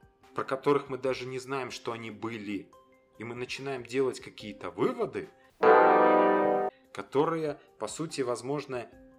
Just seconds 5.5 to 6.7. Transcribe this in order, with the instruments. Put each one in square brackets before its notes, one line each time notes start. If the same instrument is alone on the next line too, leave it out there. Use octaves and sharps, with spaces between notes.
[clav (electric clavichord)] B2 F3 [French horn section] G3 [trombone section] D#4 [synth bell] A4 B4 F#5